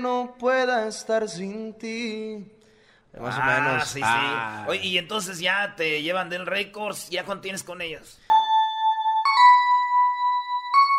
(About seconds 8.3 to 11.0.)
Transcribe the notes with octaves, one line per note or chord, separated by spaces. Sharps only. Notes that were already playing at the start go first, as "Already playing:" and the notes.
Already playing: A5
C#6
B5
C#6